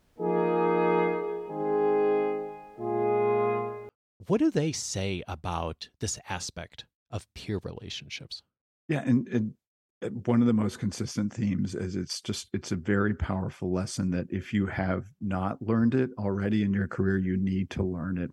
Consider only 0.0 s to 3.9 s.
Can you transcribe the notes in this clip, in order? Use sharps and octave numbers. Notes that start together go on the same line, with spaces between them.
F3 A#3 D#4 G#4
D#3 G#3 C4 G#4
A#2 G#3 F4 G#4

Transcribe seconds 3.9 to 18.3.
What do they say about this aspect of peer relationships? Yeah, and, and one of the most consistent themes is it's just it's a very powerful lesson that if you have not learned it already in your career you need to learn it